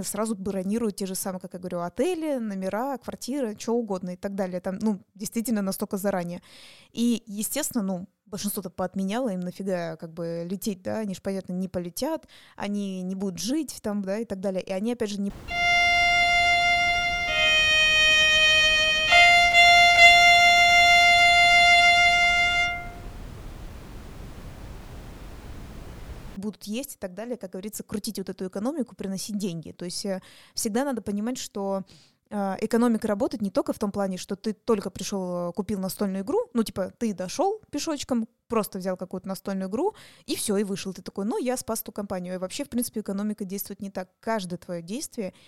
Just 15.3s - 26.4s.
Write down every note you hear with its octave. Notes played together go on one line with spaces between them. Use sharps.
F5
D#5
F5
F5
F5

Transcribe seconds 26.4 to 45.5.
будут есть и так далее, как говорится, крутить вот эту экономику, приносить деньги. То есть э, всегда надо понимать, что э, экономика работает не только в том плане, что ты только пришел, купил настольную игру, ну, типа, ты дошел пешочком, просто взял какую-то настольную игру, и все, и вышел. Ты такой, ну, я спас ту компанию. И вообще, в принципе, экономика действует не так. Каждое твое действие—